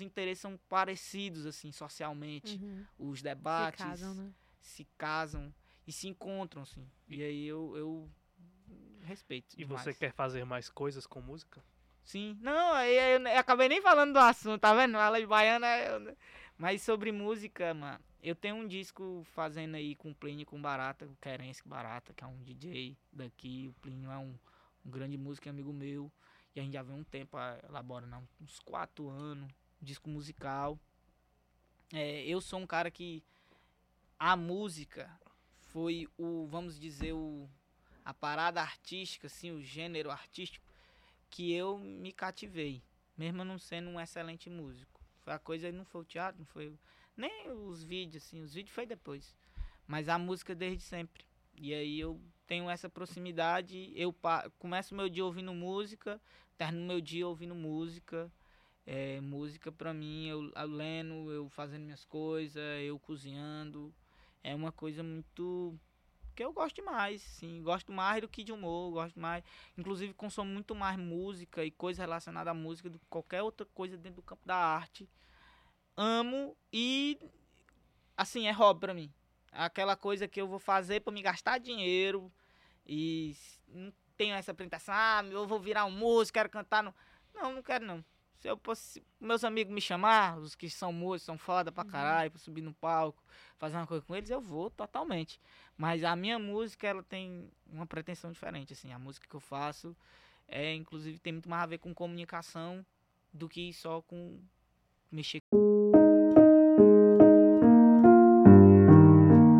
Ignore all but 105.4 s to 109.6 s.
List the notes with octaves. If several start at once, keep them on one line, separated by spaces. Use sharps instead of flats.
G#3
D#4
D#4
G#3
D#4
A#3
F4
G2
D#3
A#3